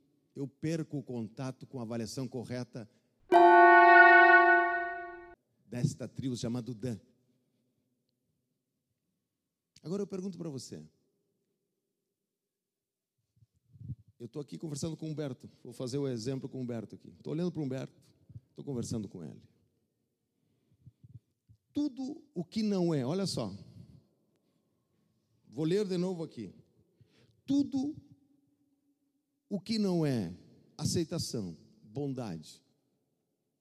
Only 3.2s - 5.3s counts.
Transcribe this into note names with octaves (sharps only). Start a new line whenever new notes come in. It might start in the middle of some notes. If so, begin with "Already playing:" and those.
F4 F#4 F5 A5